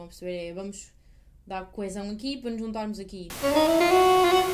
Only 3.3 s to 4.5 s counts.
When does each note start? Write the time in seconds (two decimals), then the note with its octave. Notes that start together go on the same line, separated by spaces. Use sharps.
3.43 C#4
3.52 D4
3.55 D#4
3.68 E4
3.80 F4
3.91 F#4
4.24 F4
4.32 F#4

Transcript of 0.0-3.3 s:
a perceber? É, vamos dar coesão aqui para nos juntarmos aqui.